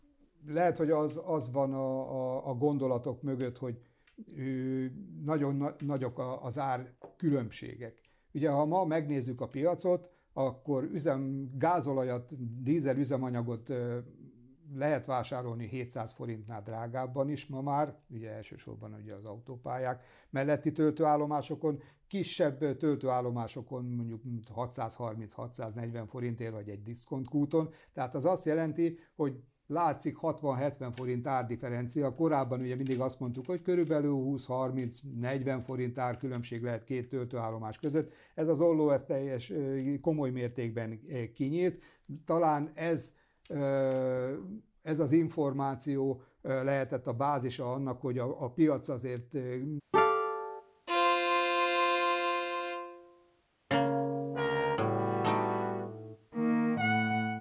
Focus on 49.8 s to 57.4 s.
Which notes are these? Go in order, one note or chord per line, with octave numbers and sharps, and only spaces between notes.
G4 A4 D5 F5
F4 C5
C#3 A#3
D2 A#4
A2 G3 B3 F#4
A3 D#4 G5
D#3 A#3
A2 F#5